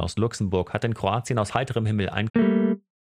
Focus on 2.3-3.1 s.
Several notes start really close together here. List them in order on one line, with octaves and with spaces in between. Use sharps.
A#3 A3 G3